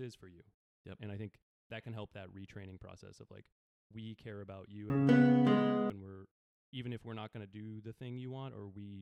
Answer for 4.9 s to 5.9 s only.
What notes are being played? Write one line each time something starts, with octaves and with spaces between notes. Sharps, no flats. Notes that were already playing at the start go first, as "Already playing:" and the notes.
Already playing: C#3
B3
G#3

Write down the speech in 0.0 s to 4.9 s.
is for you. Yep. And I think that can help that retraining process of like, we care about you